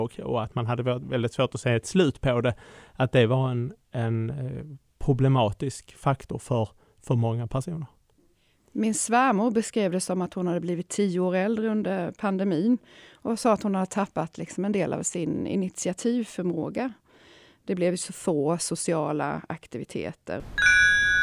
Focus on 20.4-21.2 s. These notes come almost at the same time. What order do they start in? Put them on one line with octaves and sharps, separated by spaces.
G#6 F#6 D7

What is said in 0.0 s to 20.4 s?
och, och att man hade väldigt svårt att se ett slut på det, att det var en, en eh, problematisk faktor för, för många personer. Min svärmor beskrev det som att hon hade blivit tio år äldre under pandemin och sa att hon hade tappat liksom en del av sin initiativförmåga. Det blev så få sociala aktiviteter